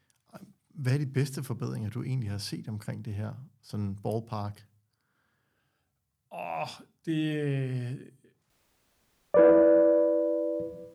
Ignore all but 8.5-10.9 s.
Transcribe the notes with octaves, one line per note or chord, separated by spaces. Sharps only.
E4 B4 D5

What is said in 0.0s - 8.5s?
hvad er de bedste forbedringer, du egentlig har set omkring det her, sådan ballpark? Åh, oh, det,